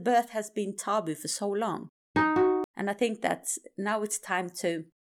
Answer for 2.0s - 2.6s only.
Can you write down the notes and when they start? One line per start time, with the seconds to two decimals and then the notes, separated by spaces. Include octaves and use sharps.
2.16 D#4
2.36 F#4